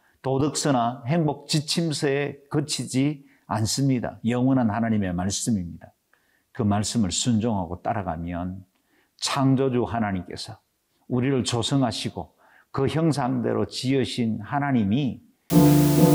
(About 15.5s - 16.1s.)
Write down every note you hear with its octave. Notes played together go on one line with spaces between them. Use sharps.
D2 D3 F3 B3
D3 F3 B3